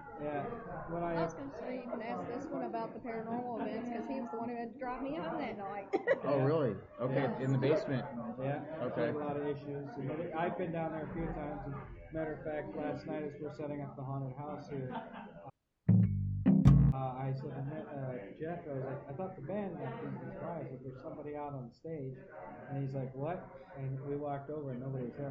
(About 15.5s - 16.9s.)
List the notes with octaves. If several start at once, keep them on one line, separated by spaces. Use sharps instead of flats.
A2 E3 F#3
G1
E3 G3 C4
A#1 C#3 F3 A3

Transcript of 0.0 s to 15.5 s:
Yeah, when I I was going to say you can ask this one about the paranormal events because he was the one who had to drive me home that night. Oh, really? Okay, Yeah. in the basement. Yeah, Okay. there's a lot of issues. And I've been down there a few times. And matter of fact, last night as we are setting up the haunted house here, uh,